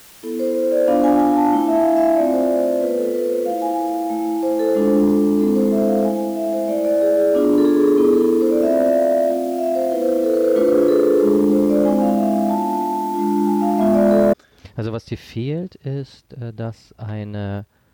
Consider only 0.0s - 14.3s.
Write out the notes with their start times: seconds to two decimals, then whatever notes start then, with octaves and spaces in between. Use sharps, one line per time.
0.23 B3 E4 A4
0.39 C5
0.55 C5
0.71 D5
0.88 B3 D4 F4 F5
1.04 G#5
1.20 G#5
1.37 A5
1.52 A3 E4 G#5
1.68 E5
1.82 F5
1.96 E5
2.16 A3 C4 F4 D5
2.32 C5
2.81 B3 F4 B4
2.98 A4
3.14 B4
3.30 C5
3.46 A3 E4 F5
3.62 G#5
4.10 A3 E4
4.43 C5
4.59 A4
4.75 G#3 D4 F4
5.39 G#3 C4 E4 A4
5.55 C5
5.72 E5
5.88 F5
6.04 A3 E4 G#5
6.36 E5
6.53 C5
6.68 A3 E4 D5
6.85 D5
7.01 G#4
7.33 B3 D4 F4
7.58 A4
7.65 G#4
7.97 B3 E4 A4
8.14 A4
8.41 C5
8.51 D5
8.62 A3 C4 F4 E5
8.73 D5
8.84 E5
8.94 F5
9.27 A3 C4 F4
9.52 F5
9.59 E5
9.75 C5
9.91 B3 E4 B4
10.02 C5
10.24 A4
10.34 B4
10.45 C5
10.56 A3 D4 F4 B4
10.72 G#4
10.88 A4
11.21 G#3 D4 F4
11.52 C5
11.69 D5
11.84 G#3 C4 E4 G#5
12.01 F5
12.17 E5
12.33 F5
12.50 B3 D4 F4 A5
13.14 G#3 D4 F4
13.47 G#5
13.62 F5
13.78 G#3 B3 F4 E5
13.94 D5
14.11 A4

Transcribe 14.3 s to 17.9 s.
Also was dir fehlt, ist, äh, dass eine,